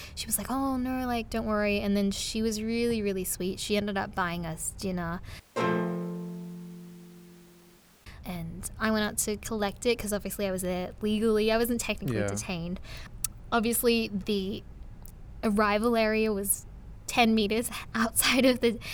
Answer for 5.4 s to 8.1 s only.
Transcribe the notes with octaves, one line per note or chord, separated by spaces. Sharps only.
F3 A3 C#4 A4 A#4 C5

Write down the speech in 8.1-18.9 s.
and I went out to collect it because obviously I was there legally. I wasn't technically Yeah. detained. Obviously, the arrival area was 10 meters outside of the